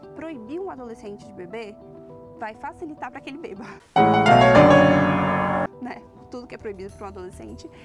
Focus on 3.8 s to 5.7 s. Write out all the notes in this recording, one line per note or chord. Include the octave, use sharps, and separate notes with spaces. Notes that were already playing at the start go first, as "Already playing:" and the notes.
A1 A2 G#3 F#5
F#5
B1 B2 A3 F5
C#5
F#1 F#2 D3 D5
C#5